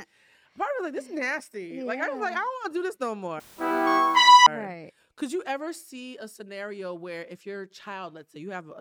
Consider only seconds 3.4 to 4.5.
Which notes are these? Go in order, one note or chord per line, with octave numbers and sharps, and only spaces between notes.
G3 B3 E4 G4
C#6
B5